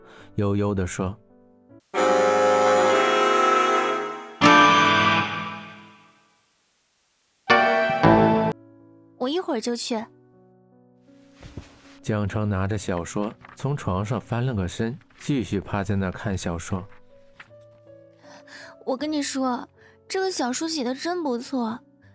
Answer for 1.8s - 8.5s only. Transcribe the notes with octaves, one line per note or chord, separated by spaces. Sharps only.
G#2 F#3 G3 C4 F#4
D#3 A#3 C4 E4 F#4 G#4
G#2 E3 D4 F4 A4 D6 G6
A#3 F#4 D5 E5 G5
A1 E3 A3